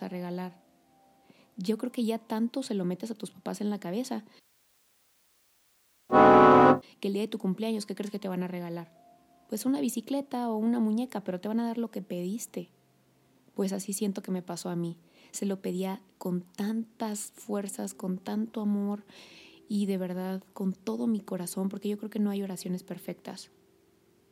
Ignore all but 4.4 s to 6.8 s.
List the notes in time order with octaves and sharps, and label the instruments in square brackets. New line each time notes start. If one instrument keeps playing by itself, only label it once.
[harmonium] G#2 D3 G#3 B3 C4 F#4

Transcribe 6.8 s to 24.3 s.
que el día de tu cumpleaños, ¿qué crees que te van a regalar? Pues una bicicleta o una muñeca, pero te van a dar lo que pediste. Pues así siento que me pasó a mí. Se lo pedía con tantas fuerzas, con tanto amor y de verdad con todo mi corazón, porque yo creo que no hay oraciones perfectas.